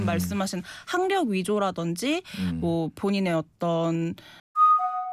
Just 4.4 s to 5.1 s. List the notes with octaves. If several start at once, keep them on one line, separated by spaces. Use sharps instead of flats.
D#6
F#5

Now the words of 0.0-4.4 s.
말씀하신 학력 위조라든지 음. 뭐 본인의 어떤